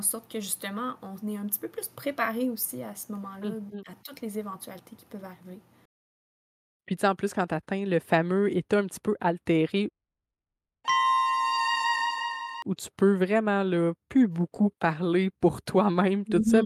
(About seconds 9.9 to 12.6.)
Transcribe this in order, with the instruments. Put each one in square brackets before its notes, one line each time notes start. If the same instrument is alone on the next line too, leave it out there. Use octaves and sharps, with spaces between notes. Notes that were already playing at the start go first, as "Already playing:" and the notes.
[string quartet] A#5 [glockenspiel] C6 B6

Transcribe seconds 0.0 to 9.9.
sorte que justement on est un petit peu plus préparé aussi à ce moment-là Mmh à toutes les éventualités qui peuvent arriver. Puis, tu sais, en plus, quand tu atteins le fameux état un petit peu altéré